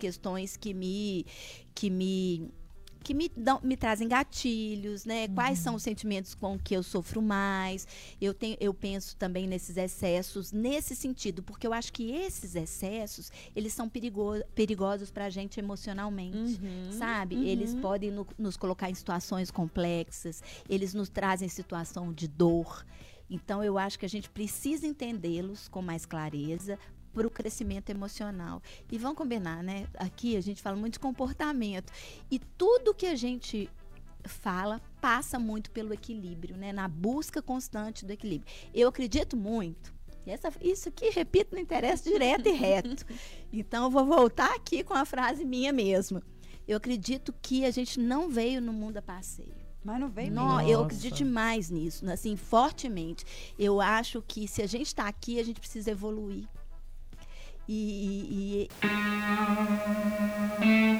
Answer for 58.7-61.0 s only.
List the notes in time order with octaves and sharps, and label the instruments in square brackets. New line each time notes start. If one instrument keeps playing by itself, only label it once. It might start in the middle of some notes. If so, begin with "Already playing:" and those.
[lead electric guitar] G#3
A3